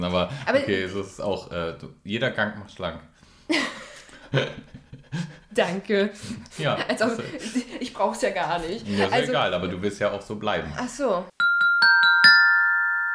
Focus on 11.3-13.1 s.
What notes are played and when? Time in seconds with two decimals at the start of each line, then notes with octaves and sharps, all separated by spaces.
11.40 F6
11.61 F6
11.82 A#5 G6
12.03 F6
12.24 F6 A6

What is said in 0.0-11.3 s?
Aber, Aber- okay, es ist auch, äh, jeder Gang macht schlank. Danke. Ja, Als ob, das, ich brauch's ja gar nicht. ja ist also, egal, aber du willst ja auch so bleiben. Ach so.